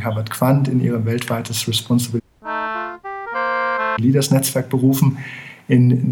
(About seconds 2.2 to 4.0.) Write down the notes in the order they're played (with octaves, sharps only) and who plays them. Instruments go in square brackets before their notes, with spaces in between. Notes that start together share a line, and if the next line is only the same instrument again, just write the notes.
[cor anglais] A3 [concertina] D#4
[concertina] F4
G4
A#4
[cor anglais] A#3 [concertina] C5
[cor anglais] A3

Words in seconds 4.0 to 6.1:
Leaders Netzwerk berufen, in